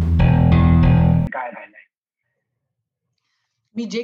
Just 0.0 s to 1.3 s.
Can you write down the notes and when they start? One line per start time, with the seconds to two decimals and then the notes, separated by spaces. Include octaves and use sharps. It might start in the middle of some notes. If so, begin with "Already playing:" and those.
Already playing: E2
0.19 E1
0.51 E2
0.82 E1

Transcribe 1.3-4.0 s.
काय राहिलाय? मी जे